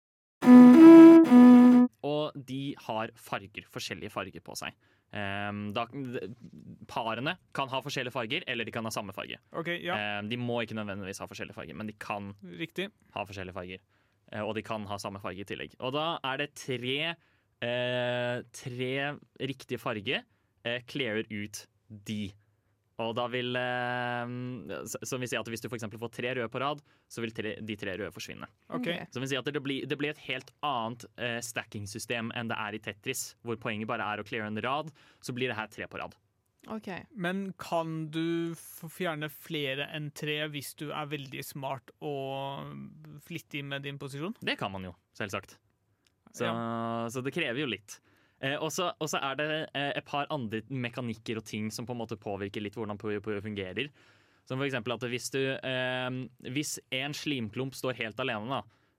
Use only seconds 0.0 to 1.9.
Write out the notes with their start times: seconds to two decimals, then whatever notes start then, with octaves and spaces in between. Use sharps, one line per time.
0.44 B3
0.78 E4
1.27 B3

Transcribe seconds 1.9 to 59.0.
og de har farger, forskjellige farger på seg. Um, da, parene kan ha forskjellige farger, eller de kan ha samme farge. Okay, ja. um, de må ikke nødvendigvis ha forskjellige farger, men de kan Riktig. ha forskjellige farger. Uh, og de kan ha samme farge i tillegg. Og da er det tre, uh, tre riktige farger uh, kler ut de. Og da vil eh, Som vil si at hvis du for eksempel får tre røde på rad, så vil tre, de tre røde forsvinne. Okay. Ok. Som vil si at det blir, det blir et helt annet eh, stacking-system enn det er i Tetris, hvor poenget bare er å cleare en rad. Så blir det her tre på rad. Okay. Men kan du fjerne flere enn tre hvis du er veldig smart og flittig med din posisjon? Det kan man jo, selvsagt. Så, så det krever jo litt. Eh, og så er det eh, et par andre mekanikker og ting som på en måte påvirker litt hvordan Puyo Puyo fungerer. Som eksempel at hvis du eh, Hvis en slimklump står helt alene, da,